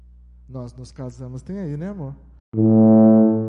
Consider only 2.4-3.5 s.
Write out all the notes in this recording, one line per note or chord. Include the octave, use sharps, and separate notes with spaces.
A2